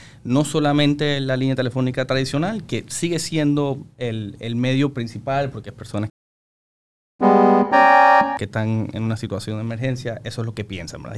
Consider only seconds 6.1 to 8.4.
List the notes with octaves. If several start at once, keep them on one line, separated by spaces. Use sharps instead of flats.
G3 G#3 B3
C#4 D5 G5 G#5 A#5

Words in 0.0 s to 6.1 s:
no solamente la línea telefónica tradicional, que sigue siendo el, medio principal, porque es personas